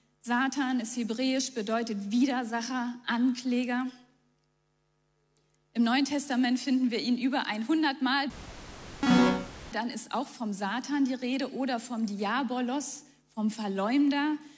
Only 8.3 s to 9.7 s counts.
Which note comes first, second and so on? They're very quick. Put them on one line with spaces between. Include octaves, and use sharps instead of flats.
C#4 B3 F#3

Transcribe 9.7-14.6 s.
Dann ist auch vom Satan die Rede oder vom Diabolos, vom Verleumder,